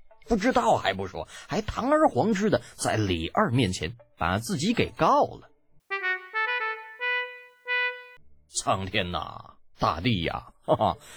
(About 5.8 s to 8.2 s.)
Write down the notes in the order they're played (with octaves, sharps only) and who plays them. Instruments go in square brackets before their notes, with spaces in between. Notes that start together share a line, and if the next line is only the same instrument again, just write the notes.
[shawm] G4
F#4
A4
B4
A4
B4
B4